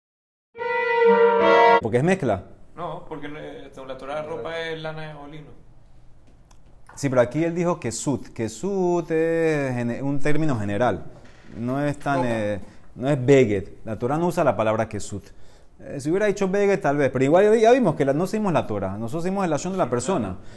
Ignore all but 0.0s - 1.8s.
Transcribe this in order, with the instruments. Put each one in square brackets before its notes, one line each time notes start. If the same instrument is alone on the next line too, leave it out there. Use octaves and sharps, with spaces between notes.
[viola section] A#4 [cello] B4
[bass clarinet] G3
[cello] E4 A#4 [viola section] C#5 F5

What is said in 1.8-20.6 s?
Porque es mezcla. No, porque eh, según la Torah ropa es lana o lino. Sí, pero aquí él dijo que sud. Que sud es un término general. No es tan. Eh, no es Beget. La Torah no usa la palabra Kesut. Eh, si hubiera dicho Beget, tal vez, pero igual ya vimos que la- no seguimos la Torah, nosotros seguimos el acción de la persona.